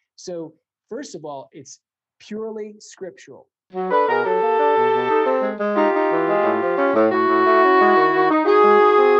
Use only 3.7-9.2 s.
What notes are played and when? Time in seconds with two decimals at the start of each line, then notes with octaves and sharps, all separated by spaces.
3.74 F#3
3.90 D4 A4 B4
4.07 B2 G#4 A#4
4.24 F#3 G4 A4
4.41 A#3
4.58 D4
4.75 B2
4.92 B2
5.08 D#4
5.25 C4
5.42 G#3
5.59 G#3
5.76 D#4 F4 G4
5.93 D#4
6.09 E3
6.26 G#3
6.43 A2
6.60 F3
6.77 C#4
6.93 A2
7.11 A2 E4 F#4
7.27 A2
7.44 A3
7.61 C#4
7.78 G#3
7.94 D#3
8.12 D#3
8.29 D#4
8.45 D#4 F#4 G#4
8.62 G#3
8.79 D#4
8.96 C4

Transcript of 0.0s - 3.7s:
So, first of all, it's purely scriptural.